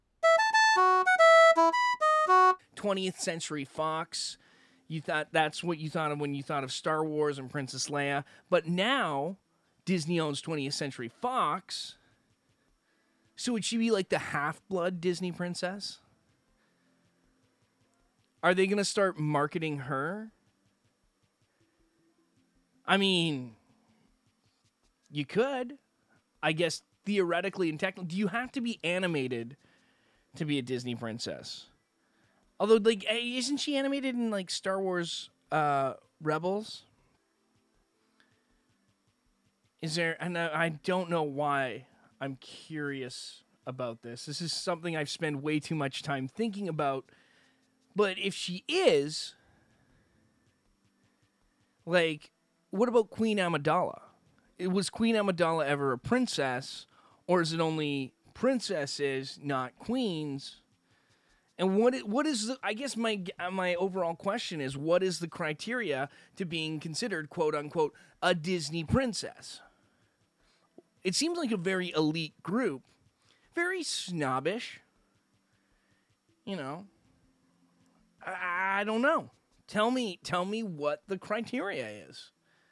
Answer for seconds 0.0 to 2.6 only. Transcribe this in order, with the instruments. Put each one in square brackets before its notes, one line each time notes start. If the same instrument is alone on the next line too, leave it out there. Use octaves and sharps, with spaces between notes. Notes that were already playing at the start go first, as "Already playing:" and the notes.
[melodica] E5
A5
A5
F#4
F#5
E5
E4
B5
D#5
F#4